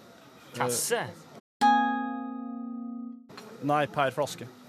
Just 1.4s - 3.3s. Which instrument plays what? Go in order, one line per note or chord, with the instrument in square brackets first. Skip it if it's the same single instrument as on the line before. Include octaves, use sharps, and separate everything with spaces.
[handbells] A#3 C4 D#6 [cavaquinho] G#5